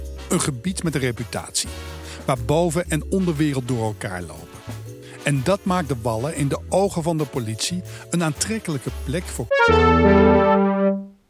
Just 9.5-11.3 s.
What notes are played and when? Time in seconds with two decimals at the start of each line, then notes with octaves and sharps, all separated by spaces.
9.51 C#5
9.59 A#4
9.67 E2 A4
10.04 G3